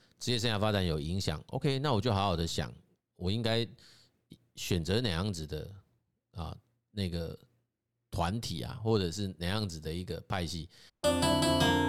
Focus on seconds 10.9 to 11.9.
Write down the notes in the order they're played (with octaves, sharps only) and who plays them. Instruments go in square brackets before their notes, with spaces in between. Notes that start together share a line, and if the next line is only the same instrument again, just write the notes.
[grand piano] F2 [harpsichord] D4
[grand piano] D3 [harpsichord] E4
[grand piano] F2 [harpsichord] E4
[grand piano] D3 [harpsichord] A#3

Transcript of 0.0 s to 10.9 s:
职业生涯发展有影响，OK，那我就好好的想，我应该选择哪样子的啊那个团体啊，或者是哪样子的一个派系，